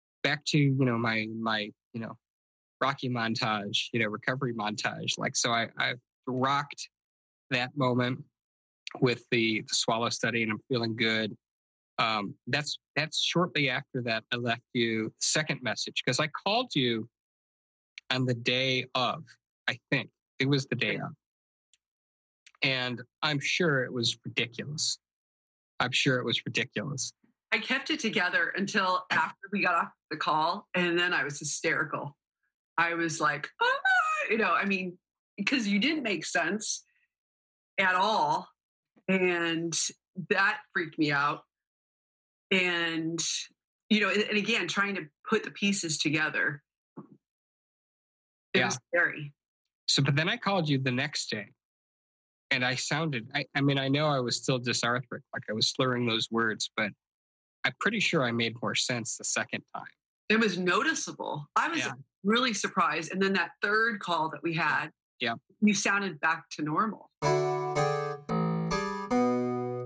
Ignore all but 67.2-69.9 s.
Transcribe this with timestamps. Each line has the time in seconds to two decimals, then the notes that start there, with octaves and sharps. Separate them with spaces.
67.22 D3 D4 E4 F#4
67.76 D3 D4 G#4 G5
68.29 A1
68.71 G3 G#4 A5 D6
69.11 B2